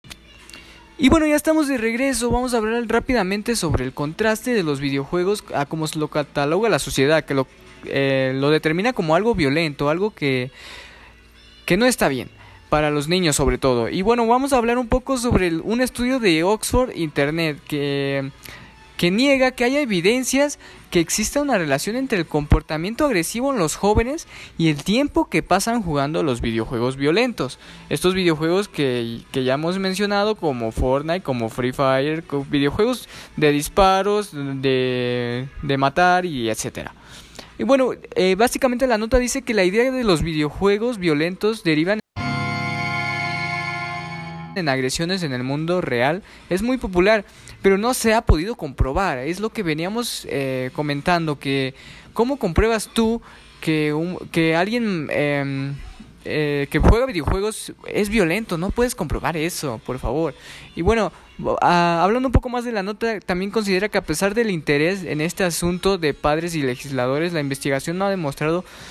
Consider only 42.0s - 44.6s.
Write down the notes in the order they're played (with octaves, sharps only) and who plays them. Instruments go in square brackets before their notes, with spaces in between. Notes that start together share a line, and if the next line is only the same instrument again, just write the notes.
[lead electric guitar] E2 [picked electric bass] G#2 C#3 B3 [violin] F4 C#7 [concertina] F5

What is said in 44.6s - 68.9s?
en agresiones en el mundo real es muy popular, pero no se ha podido comprobar. Es lo que veníamos eh, comentando, que cómo compruebas tú que, que alguien em, eh, que juega videojuegos es violento, no puedes comprobar eso, por favor. Y bueno, hablando un poco más de la nota, también considera que a pesar del interés en este asunto de padres y legisladores, la investigación no ha demostrado